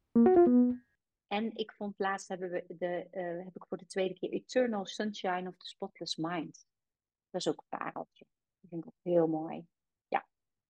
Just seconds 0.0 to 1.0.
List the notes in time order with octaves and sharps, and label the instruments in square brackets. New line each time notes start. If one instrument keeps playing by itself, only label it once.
[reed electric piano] A#3
F#4
F4
B3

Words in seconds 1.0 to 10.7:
En ik vond laatst hebben we de, uh, heb ik voor de tweede keer Eternal Sunshine of the Spotless Mind. Dat is ook een pareltje. Dat vind ik ook heel mooi. Ja.